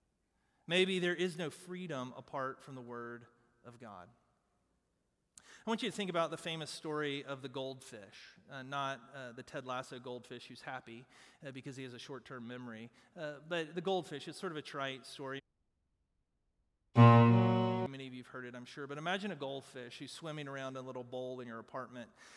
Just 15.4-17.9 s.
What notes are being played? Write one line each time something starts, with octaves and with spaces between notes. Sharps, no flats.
A#2
F#3